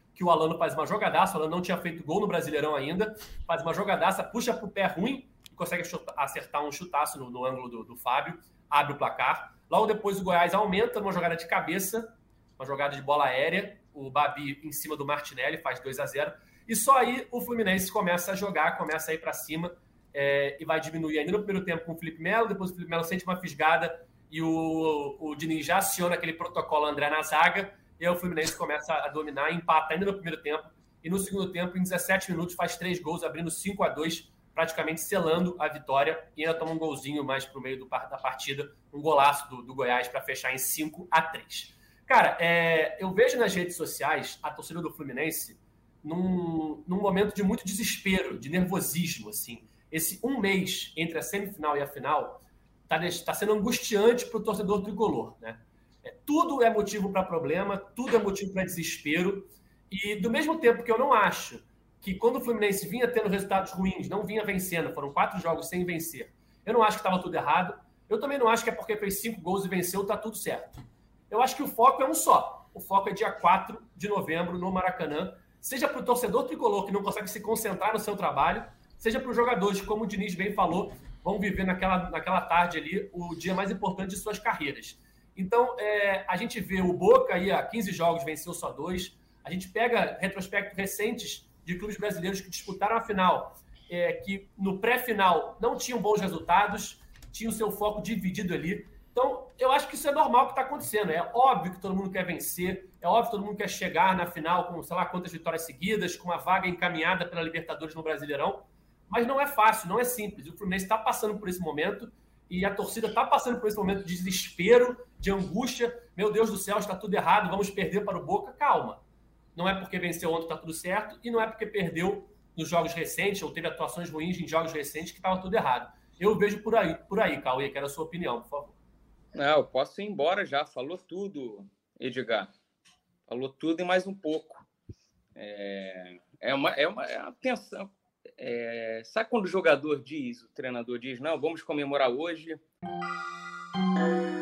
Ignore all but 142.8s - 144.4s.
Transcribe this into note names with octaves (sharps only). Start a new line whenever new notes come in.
F3 G5
D6 D#6 F6 B6
F#3 G5 C6 G7
D#4 F4 B4 F#5 G#6 A6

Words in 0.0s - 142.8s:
que o Alano faz uma jogadaça. O Alano não tinha feito gol no Brasileirão ainda. Faz uma jogadaça, puxa pro pé ruim e consegue acertar um chutaço no, no ângulo do, do Fábio. Abre o placar. Logo depois o Goiás aumenta numa jogada de cabeça, uma jogada de bola aérea o Babi em cima do Martinelli, faz 2 a 0 E só aí o Fluminense começa a jogar, começa a ir para cima é, e vai diminuir ainda no primeiro tempo com o Felipe Melo. Depois o Felipe Melo sente uma fisgada e o, o Diniz já aciona aquele protocolo André na zaga. E aí o Fluminense começa a dominar, empata ainda no primeiro tempo. E no segundo tempo, em 17 minutos, faz três gols, abrindo 5 a 2 praticamente selando a vitória. E ainda toma um golzinho mais para o meio do, da partida, um golaço do, do Goiás para fechar em 5 a 3 Cara, é, eu vejo nas redes sociais a torcida do Fluminense num, num momento de muito desespero, de nervosismo, assim. Esse um mês entre a semifinal e a final está tá sendo angustiante para o torcedor tricolor, né? É, tudo é motivo para problema, tudo é motivo para desespero. E do mesmo tempo que eu não acho que quando o Fluminense vinha tendo resultados ruins, não vinha vencendo, foram quatro jogos sem vencer, eu não acho que estava tudo errado. Eu também não acho que é porque fez cinco gols e venceu, tá tudo certo. Eu acho que o foco é um só. O foco é dia 4 de novembro no Maracanã. Seja para o torcedor tricolor que não consegue se concentrar no seu trabalho, seja para os jogadores, como o Diniz bem falou, vão viver naquela, naquela tarde ali o dia mais importante de suas carreiras. Então, é, a gente vê o Boca aí há 15 jogos, venceu só dois. A gente pega retrospectos recentes de clubes brasileiros que disputaram a final, é, que no pré-final não tinham bons resultados, tinham seu foco dividido ali. Então, eu acho que isso é normal que está acontecendo. É óbvio que todo mundo quer vencer, é óbvio que todo mundo quer chegar na final com sei lá quantas vitórias seguidas, com uma vaga encaminhada pela Libertadores no Brasileirão. Mas não é fácil, não é simples. O Fluminense está passando por esse momento e a torcida está passando por esse momento de desespero, de angústia. Meu Deus do céu, está tudo errado, vamos perder para o Boca. Calma. Não é porque venceu ontem está tudo certo e não é porque perdeu nos jogos recentes ou teve atuações ruins em jogos recentes que estava tudo errado. Eu vejo por aí, por aí, Cauê, quero a sua opinião, por favor. Não, eu posso ir embora já. Falou tudo, Edgar. Falou tudo e mais um pouco. É, é, uma, é, uma, é uma tensão. É, sabe quando o jogador diz, o treinador diz, não, vamos comemorar hoje,